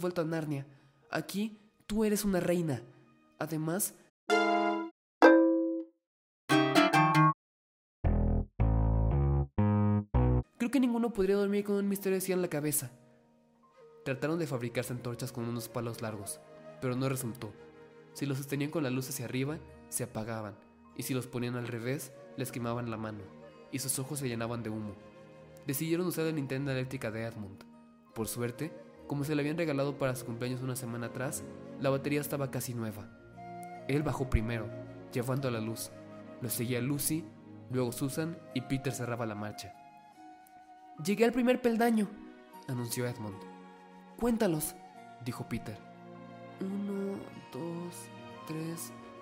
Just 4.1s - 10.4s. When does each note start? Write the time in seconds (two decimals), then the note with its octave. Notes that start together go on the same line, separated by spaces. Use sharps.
4.30 G#3 E4 G#4 A4 F5
5.22 E4 C5 D5
6.49 C#3 D#4 G4 E5
6.75 F#3 G3 D4 E4 E5 F5
6.93 D#3 F3 G5 A5
7.14 D#3
8.04 E1
8.60 A1
9.13 C#2
9.58 G#2
10.14 B1